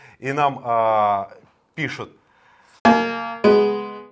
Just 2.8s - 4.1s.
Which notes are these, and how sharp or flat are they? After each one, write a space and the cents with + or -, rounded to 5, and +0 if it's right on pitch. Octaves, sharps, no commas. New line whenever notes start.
A#3 -15 G#5 +40
G#3 +0 B3 +0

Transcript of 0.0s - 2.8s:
И нам э, пишут.